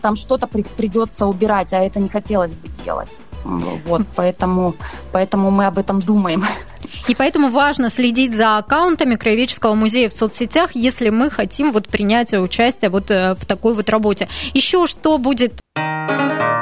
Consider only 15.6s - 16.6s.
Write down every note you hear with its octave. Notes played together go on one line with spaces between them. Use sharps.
D#3
G#3 C#4
C#4
D#4
A#2